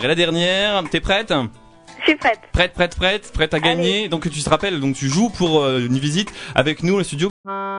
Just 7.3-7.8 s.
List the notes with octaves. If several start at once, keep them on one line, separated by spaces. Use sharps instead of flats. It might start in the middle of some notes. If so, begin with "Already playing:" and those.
G3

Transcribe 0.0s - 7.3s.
Et la dernière, t'es prête? Je suis prête. Prête, prête, prête, prête à gagner. Donc tu te rappelles, donc tu joues pour euh, une visite avec nous au studio